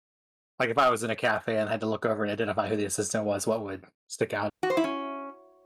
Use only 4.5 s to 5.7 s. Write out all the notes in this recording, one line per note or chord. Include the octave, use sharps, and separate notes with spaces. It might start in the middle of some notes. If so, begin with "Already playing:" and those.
F#4
C5
E4
C#4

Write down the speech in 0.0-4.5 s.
Like if I was in a cafe and had to look over and identify who the assistant was, what would stick out